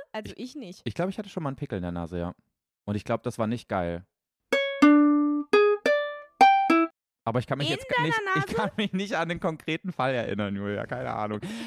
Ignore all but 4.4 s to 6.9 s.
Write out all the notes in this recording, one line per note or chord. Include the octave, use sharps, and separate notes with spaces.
C#5
D4
G#4
D5
G5
E4